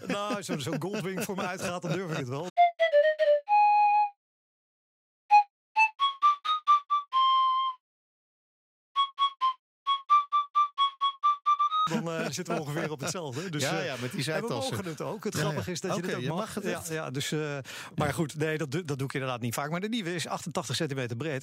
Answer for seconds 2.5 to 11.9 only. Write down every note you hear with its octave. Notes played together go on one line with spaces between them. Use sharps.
F5
E5
D5
D#5
D#5
D5
G#5
G#5
A5
C#6
D6
D#6
D6
D6
C6
C#6
C#6
C6
C#6
D6
D6
D6
C#6
C#6
D6
D6
D6
D#6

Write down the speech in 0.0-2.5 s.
Nou, zo'n zo Goldwing voor me uitgaat, dan durf ik het wel.